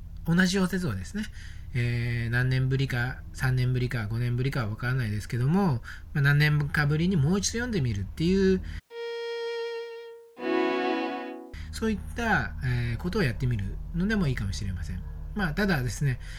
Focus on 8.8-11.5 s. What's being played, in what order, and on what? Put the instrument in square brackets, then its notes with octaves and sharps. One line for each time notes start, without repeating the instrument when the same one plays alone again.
[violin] A#4
[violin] B3 C#4 [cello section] E4 F#4